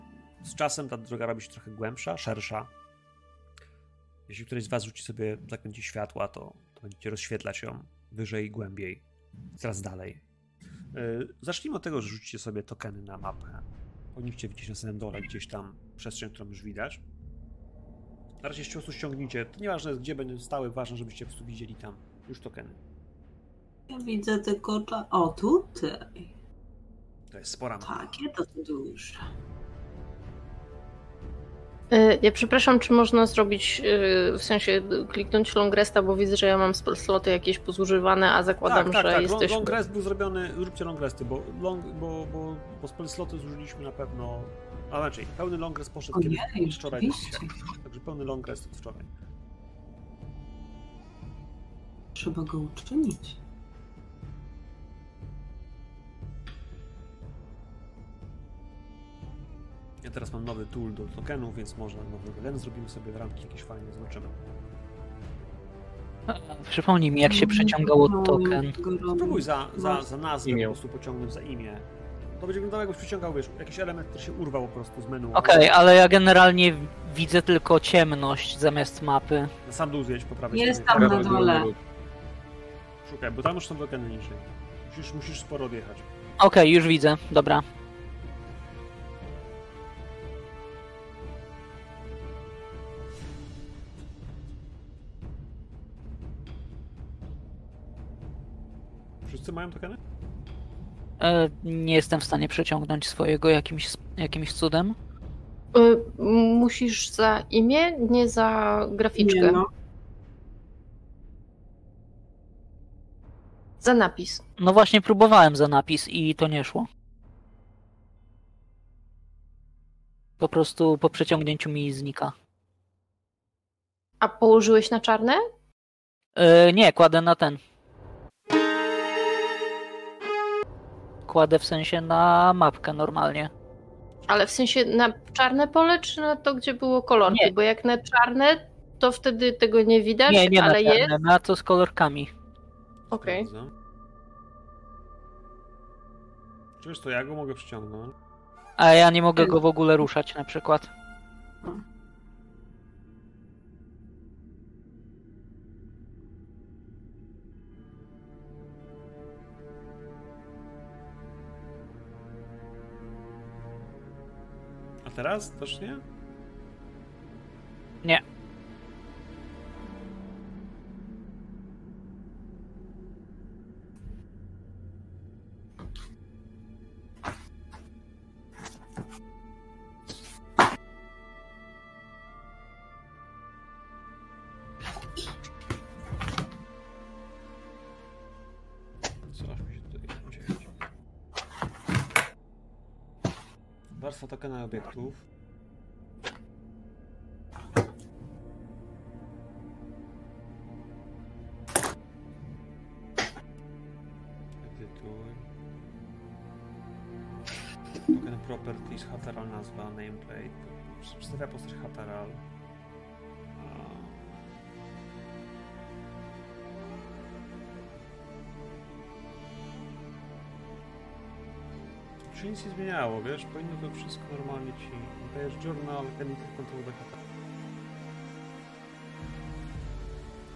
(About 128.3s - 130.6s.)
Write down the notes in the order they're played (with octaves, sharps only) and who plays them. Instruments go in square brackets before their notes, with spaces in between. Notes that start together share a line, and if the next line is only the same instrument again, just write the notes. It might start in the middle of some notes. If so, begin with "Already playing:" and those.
[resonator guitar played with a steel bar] G#3 D#4 [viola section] G#4 A4 A#5
[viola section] G#4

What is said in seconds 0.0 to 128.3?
z czasem ta droga robi się trochę głębsza, szersza. Jeśli któryś z was rzuci sobie zakręcie światła, to, to będziecie rozświetlać ją wyżej i głębiej. Coraz dalej. Yy, zacznijmy od tego, że rzucicie sobie tokeny na mapę. Powinniście widzieć na samym dole gdzieś tam przestrzeń, którą już widać. Na razie po prostu ściągnijcie. To nieważne gdzie będą stały, ważne, żebyście po prostu widzieli tam już tokeny. Ja widzę tylko... Cza... O, tutaj. To jest spora mapa. Takie to duże. Y, Ja przepraszam, czy można zrobić, y, w sensie kliknąć long resta, bo widzę, że ja mam spell sloty jakieś pozużywane, a zakładam, tak, tak, że tak. jesteśmy... Long, long rest był zrobiony, zróbcie long resty, bo, long, bo, bo, bo spell sloty zużyliśmy na pewno... A raczej, pełny long rest poszedł kiedy Ojej, od wczoraj. rzeczywiście. Także pełny long rest od wczoraj. Trzeba go uczynić. Ja teraz mam nowy tool do tokenów, więc może nowy token zrobimy sobie ramki jakieś fajne, zobaczymy. Przypomnij mi, jak się przeciągało token. Spróbuj za, za, za nazwę Imię. po prostu pociągnąć za imię. To będzie wyglądało jakbyś przyciągał, wiesz, jakiś element, który się urwał po prostu z menu. Okej, ale ja generalnie widzę tylko ciemność zamiast mapy. Na sam dół zjedź po prawej Jest tam na dole. Szukaj, bo tam już są tokeny niżej. Musisz, musisz sporo odjechać. Okej, już widzę, dobra. Wszyscy mają tokeny? E, nie jestem w stanie przeciągnąć swojego jakimś, jakimś cudem. Y, musisz za imię, nie za graficzkę. Nie, no. Za napis. No właśnie próbowałem za napis i to nie szło. Po prostu po przeciągnięciu mi znika. A położyłeś na czarne? E, nie, kładę na ten.